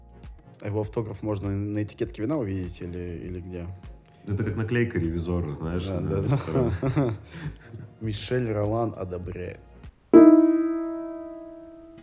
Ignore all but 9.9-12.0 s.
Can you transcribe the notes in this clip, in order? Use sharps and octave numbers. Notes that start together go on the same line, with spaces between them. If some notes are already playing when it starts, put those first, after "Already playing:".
D#4 E4